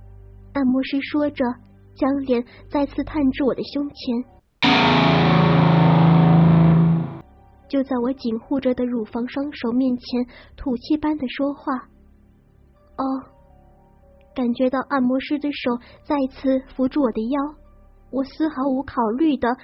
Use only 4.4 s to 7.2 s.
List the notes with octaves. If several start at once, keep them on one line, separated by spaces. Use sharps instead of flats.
E2 C#3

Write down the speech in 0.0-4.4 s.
按摩师说着，将脸再次探至我的胸前，